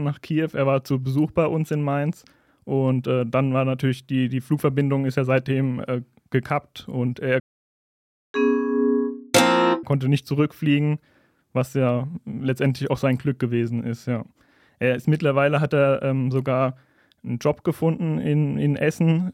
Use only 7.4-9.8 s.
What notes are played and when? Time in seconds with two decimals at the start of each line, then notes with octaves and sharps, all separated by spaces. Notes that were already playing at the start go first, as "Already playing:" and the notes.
8.34 B3 C#4 G#4
9.34 F3 A#3 C4 E4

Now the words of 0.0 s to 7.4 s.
nach Kiew. Er war zu Besuch bei uns in Mainz. Und äh, dann war natürlich die, die Flugverbindung ist ja seitdem äh, gekappt und er